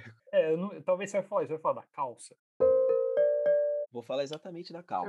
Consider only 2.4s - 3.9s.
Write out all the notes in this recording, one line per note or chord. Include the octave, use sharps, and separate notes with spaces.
A#4 C5
A#4
D5
D5